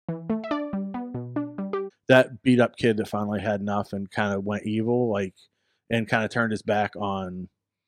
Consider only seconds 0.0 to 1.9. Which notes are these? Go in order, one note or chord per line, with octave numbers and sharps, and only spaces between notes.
E3
A3
E5
D4 D5
G3
B3
B2
D4
G3
G4